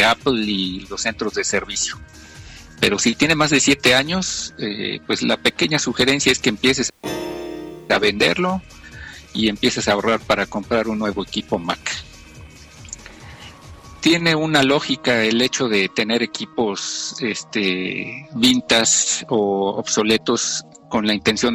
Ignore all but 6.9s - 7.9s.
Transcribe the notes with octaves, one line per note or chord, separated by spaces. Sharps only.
B1 D#3 F4 C5 A5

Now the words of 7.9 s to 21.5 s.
a venderlo y empieces a ahorrar para comprar un nuevo equipo Mac tiene una lógica el hecho de tener equipos este vintas o obsoletos con la intención